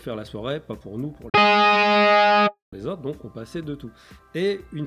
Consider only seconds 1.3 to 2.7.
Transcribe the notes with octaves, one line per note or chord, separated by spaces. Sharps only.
G#4 D#5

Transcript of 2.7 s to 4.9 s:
les autres, donc on passait de tout. Et une